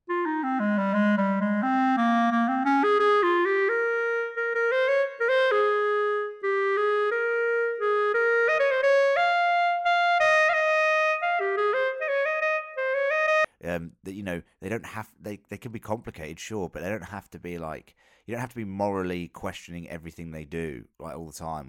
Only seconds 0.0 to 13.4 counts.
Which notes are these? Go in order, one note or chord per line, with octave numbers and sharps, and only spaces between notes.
F4
D#4
C4
G#3
G3
G#3
G3
G#3
C4
A#3
A#3
C4
C#4
G#4
G#4
F4
G4
A#4
A#4
A#4
C5
C#5
A#4
C5
G#4
G4
G#4
A#4
G#4
A#4
D#5
C#5
C5
C#5
F5
F5
D#5
F5
D#5
F5
G4
G#4
C5
D#5
C#5
D#5
D#5
C5
C#5
D#5
D#5